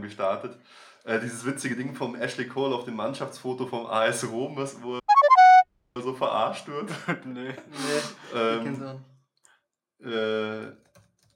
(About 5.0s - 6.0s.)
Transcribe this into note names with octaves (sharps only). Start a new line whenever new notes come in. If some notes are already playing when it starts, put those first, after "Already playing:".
G#5
C#6
D5
C6
F#5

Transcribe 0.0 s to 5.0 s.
gestartet. Äh, dieses witzige Ding vom Ashley Cole auf dem Mannschaftsfoto vom AS Rom, was, wo